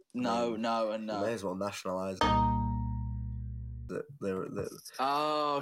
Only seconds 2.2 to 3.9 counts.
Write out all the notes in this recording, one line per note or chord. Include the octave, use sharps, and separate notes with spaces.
C2 A#2 G3 A#3 D#4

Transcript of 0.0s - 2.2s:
No, Mm. no, and They may as well nationalise